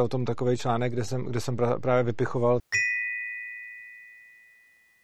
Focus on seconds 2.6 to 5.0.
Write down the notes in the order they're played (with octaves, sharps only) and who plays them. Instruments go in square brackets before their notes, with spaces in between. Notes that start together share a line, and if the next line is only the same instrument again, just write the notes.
[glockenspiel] A#6 B6 D#7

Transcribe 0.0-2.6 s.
o tom takový článek, kde jsem, kde jsem právě vypichoval